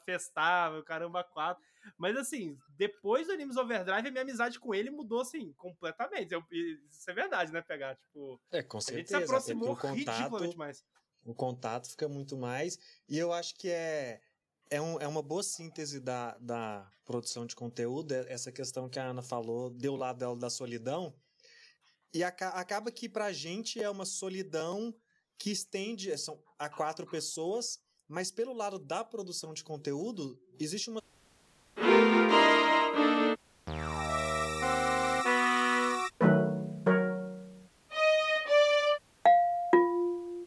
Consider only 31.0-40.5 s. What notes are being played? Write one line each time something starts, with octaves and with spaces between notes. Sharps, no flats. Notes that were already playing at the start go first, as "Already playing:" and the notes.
A3 B3 F4 G4 A#4
D4 E4 A#4 D#5 A#5 C6
A#3 D4 D#4 A4
D#2 D6 E6 A#6
E5
C4 F#5 C6
B3 F#4
D#3 F#3 A3 B4
F#3 A#4 C#5
D#5
D5
F5
F4